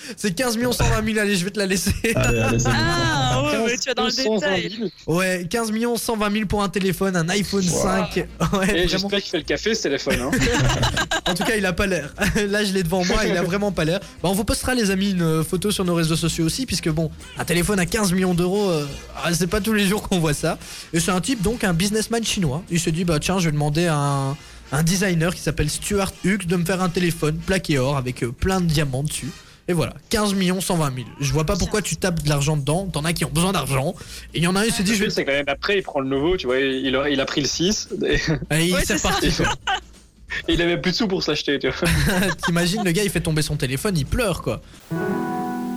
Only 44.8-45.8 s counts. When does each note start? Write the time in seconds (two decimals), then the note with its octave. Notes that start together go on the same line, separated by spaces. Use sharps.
44.90 E3
44.96 F#4
45.01 G#3
45.06 G3
45.11 B3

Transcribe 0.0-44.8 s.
C'est 15 millions 120 000. Allez, je vais te la laisser. Allez, allez. Ah ouais, 15 ouais, tu vas dans le 220 détail. 000. Ouais, 15 millions 120 000 pour un téléphone, un iPhone 5. Ouais, j'espère qu'il fait le café ce téléphone. Hein. En tout cas, il a pas l'air. Là, je l'ai devant moi, il a vraiment pas l'air. Bah, on vous postera, les amis, une euh, photo sur nos réseaux sociaux aussi, puisque bon, un téléphone à 15 millions d'euros, euh, ah, c'est pas tous les jours qu'on voit ça. Et c'est un type, donc, un businessman chinois. Il se dit, bah tiens, je vais demander à un, un designer qui s'appelle Stuart Hughes de me faire un téléphone plaqué or avec euh, plein de diamants dessus. Et voilà, 15 millions 120 000. Je vois pas pourquoi tu tapes de l'argent dedans. T'en as qui ont besoin d'argent. Et il y en a un, il se dit, je vais. c'est quand même après, il prend le nouveau, tu vois, il a, il a pris le 6. Et Et il Ouais, s'est reparti. quoi. il avait plus de sous pour s'acheter, tu vois. T'imagines, le gars, il fait tomber son téléphone, il pleure, quoi.